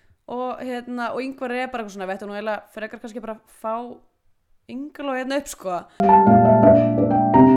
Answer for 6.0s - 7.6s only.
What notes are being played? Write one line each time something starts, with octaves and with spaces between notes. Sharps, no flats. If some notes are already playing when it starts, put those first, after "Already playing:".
Already playing: G3 F5
A5
A#2 F5
E5
D4 E5
D4
G5
C3 A#5